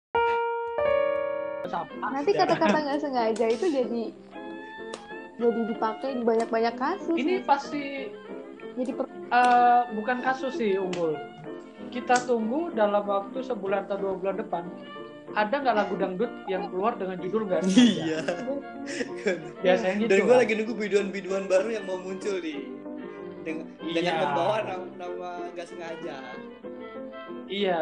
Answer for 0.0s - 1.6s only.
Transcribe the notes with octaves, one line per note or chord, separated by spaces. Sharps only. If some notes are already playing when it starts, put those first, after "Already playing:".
A#4
D5
C#5